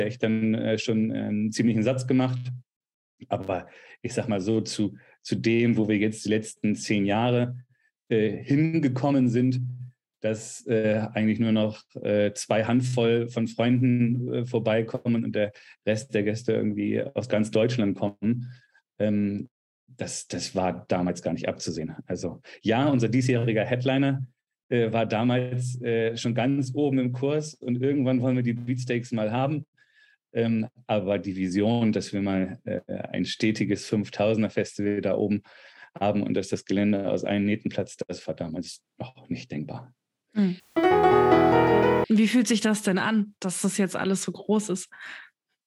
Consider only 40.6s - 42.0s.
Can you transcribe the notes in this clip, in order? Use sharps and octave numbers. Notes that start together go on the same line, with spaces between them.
E4
F#4
E2 G#4
F#4
B2 G#4
E2 E4
B2 A#4
G#3 A#4
B4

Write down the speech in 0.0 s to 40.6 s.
echt dann äh, schon einen ziemlichen Satz gemacht. Aber ich sag mal so, zu, zu dem, wo wir jetzt die letzten zehn Jahre äh, hingekommen sind, dass äh, eigentlich nur noch äh, zwei Handvoll von Freunden äh, vorbeikommen und der Rest der Gäste irgendwie aus ganz Deutschland kommen. Ähm, das, das war damals gar nicht abzusehen. Also ja, unser diesjähriger Headliner äh, war damals äh, schon ganz oben im Kurs und irgendwann wollen wir die Beatsteaks mal haben. Ähm, aber die Vision, dass wir mal äh, ein stetiges 5000er Festival da oben haben und dass das Gelände aus einem Nähten platzt, das war damals noch nicht denkbar. Hm.